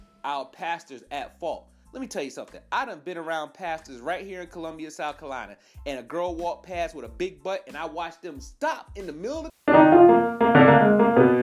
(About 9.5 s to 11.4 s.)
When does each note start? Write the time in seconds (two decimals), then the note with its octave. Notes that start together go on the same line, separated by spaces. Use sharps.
9.68 D4
9.73 D#3 D#4
9.92 F3 F4
10.09 A#3
10.41 A#3
10.55 D3 D4
10.68 A#3
10.80 G#3
10.99 A#3
11.16 B2 B3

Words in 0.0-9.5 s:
our pastors at fault. Let me tell you something. I done been around pastors right here in Columbia, South Carolina, and a girl walked past with a big butt, and I watched them stop in the middle of the